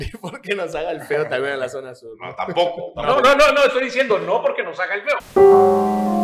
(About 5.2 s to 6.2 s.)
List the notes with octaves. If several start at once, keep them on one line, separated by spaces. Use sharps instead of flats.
F#3 G4
G#2 F#3 G#3
F4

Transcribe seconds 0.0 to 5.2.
¿Y por qué nos haga el feo también en la zona sur? No, tampoco, No, no, no, no, estoy diciendo no porque nos haga el feo.